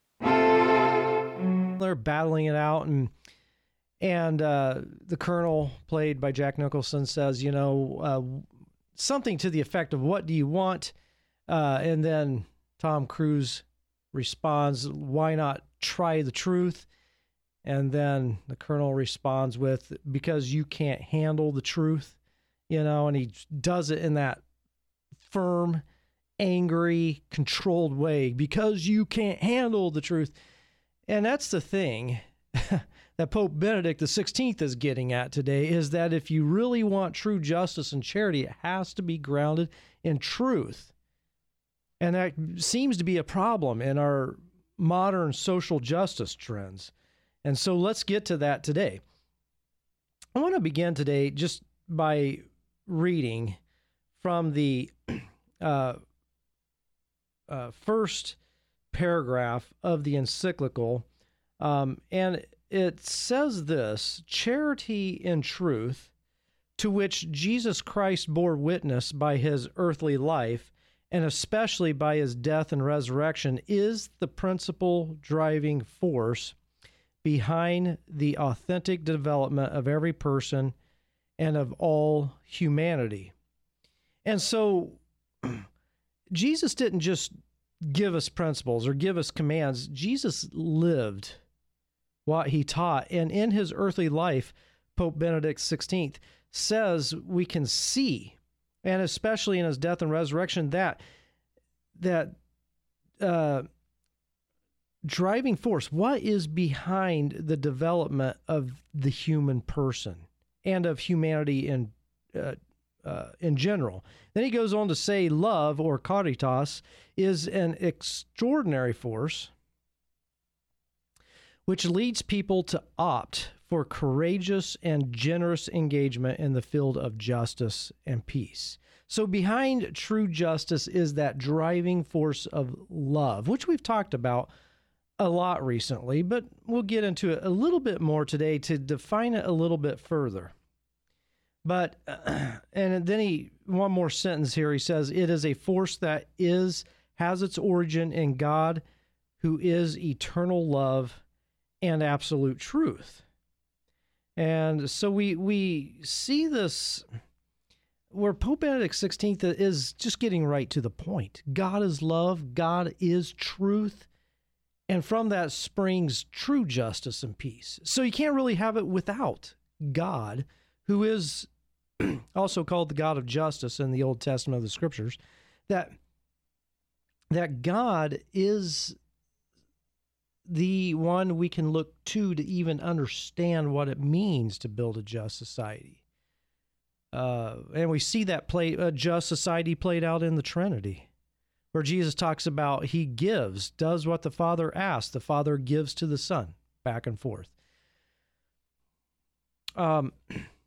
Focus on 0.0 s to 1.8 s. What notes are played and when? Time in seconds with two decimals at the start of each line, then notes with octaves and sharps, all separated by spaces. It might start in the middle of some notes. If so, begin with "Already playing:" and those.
0.22 C3 F4 A4
1.36 F#3